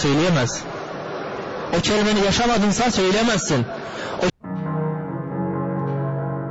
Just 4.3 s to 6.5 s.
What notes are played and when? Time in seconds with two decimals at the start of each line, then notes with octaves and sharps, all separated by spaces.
4.44 F#2 D#3
4.65 F#1
4.88 F#1
5.09 C#3 E3
5.31 F#2
5.53 F#1
5.75 A#2
5.97 E4
6.19 B1